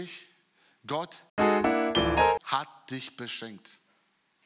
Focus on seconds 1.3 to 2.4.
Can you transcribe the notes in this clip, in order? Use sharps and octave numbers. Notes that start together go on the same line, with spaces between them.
G#3 D#4 F#4 G#4 A4
A#3 D4 E4 F#5
D1 E3 F3 D5 G7
A4 A#4 C5 D#5 G#5 A#5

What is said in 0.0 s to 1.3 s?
dich, Gott